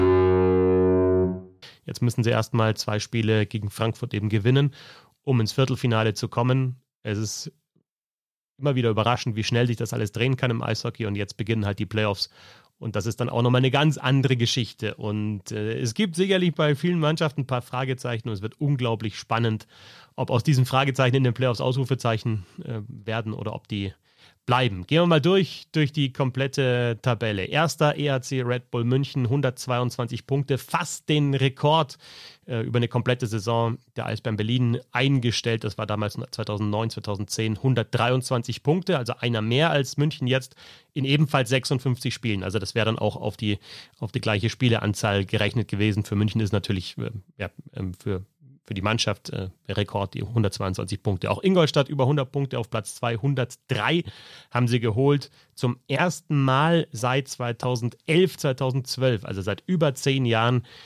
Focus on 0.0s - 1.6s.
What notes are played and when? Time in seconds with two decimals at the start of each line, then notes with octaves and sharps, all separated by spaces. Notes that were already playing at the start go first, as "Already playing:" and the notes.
Already playing: F#2